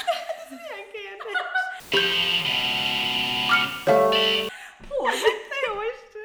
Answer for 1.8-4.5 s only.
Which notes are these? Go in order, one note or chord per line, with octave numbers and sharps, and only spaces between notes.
F3 G4 A4 B5 G6
C#2 B2
D6 F6 C#7
G3 A3 C#5 F5
D5 E5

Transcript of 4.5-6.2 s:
Hogy? Jó